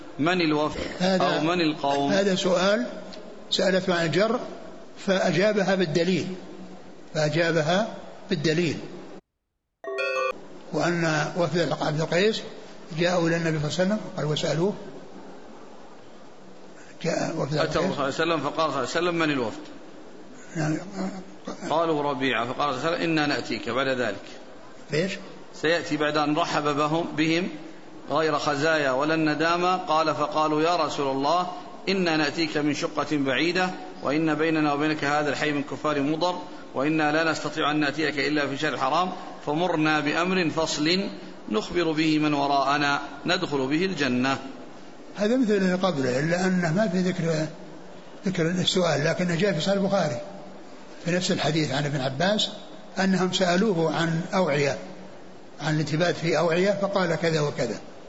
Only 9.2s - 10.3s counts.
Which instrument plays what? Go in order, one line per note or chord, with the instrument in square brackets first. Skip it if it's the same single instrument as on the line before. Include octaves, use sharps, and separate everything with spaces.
[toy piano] G4 E5
[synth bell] C5 C#5
[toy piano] B4 C#6 D6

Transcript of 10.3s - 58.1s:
وأن وفد عبد القيس جاءوا إلى النبي صلى الله عليه وسلم قال وسألوه. جاء وفد صلى الله عليه وسلم فقال صلى الله عليه وسلم من الوفد؟ يعني قالوا ربيعة. فقال صلى الله عليه وسلم إنا نأتيك بعد ذلك. ليش؟ سيأتي بعد أن رحب بهم, بهم غير خزايا ولا الندامة. قال فقالوا يا رسول الله إنا نأتيك من شقة بعيدة وإن بيننا وبينك هذا الحي من كفار مضر وإنا لا نستطيع أن نأتيك إلا في شهر الحرام فمرنا بأمر فصل نخبر به من وراءنا ندخل به الجنة. هذا مثل اللي قبله إلا أنه ما في ذكر ذكر السؤال لكنه جاء في صحيح البخاري. في نفس الحديث عن ابن عباس أنهم سألوه عن أوعية عن الانتباه في أوعية فقال كذا وكذا.